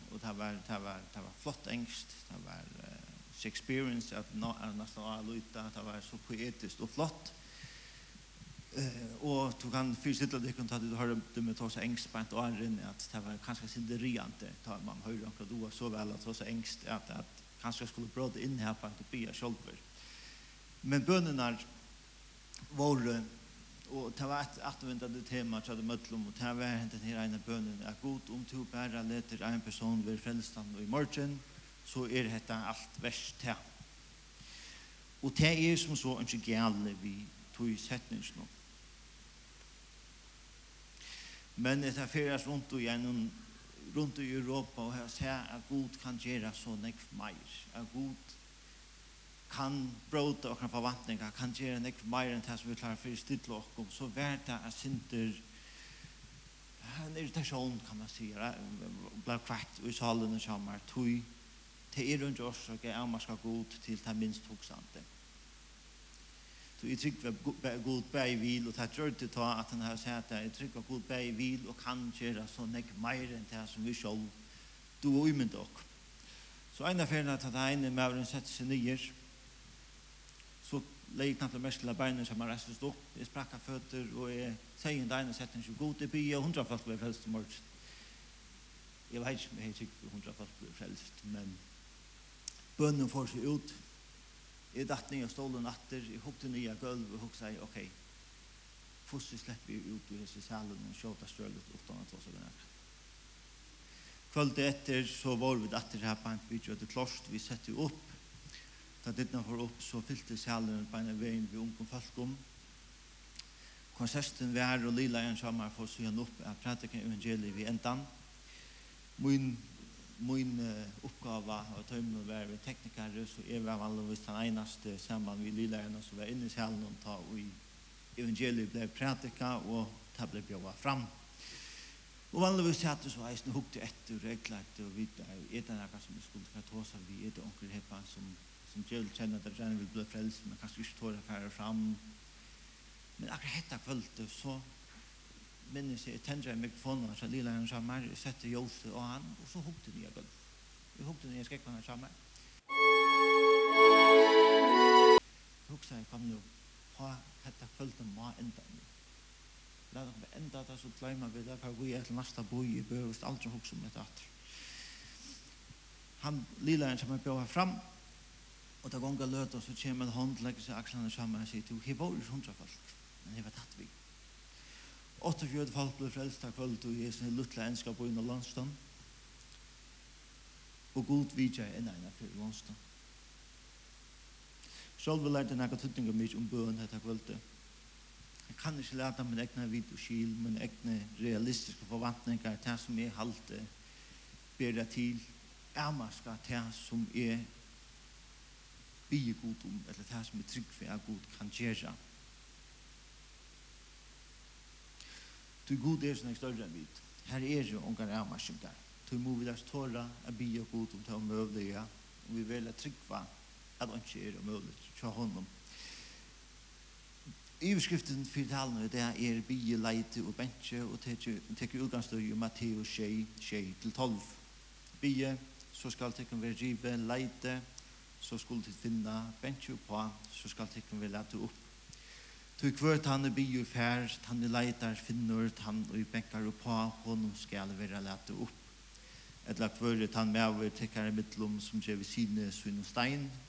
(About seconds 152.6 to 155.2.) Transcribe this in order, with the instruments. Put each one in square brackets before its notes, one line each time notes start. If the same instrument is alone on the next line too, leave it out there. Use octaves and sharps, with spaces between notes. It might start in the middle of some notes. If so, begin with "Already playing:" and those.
[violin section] C#4 A4 C#6
A3 C#4 E4 A4 C#6
B5
B3 F#4 A4 B5